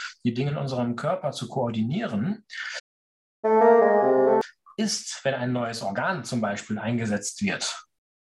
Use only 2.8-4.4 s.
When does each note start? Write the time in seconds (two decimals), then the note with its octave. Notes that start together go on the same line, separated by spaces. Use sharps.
3.44 A3
3.61 A#3
3.81 G#3
4.02 C3
4.26 A3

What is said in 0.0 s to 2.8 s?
die Dinge in unserem Körper zu koordinieren,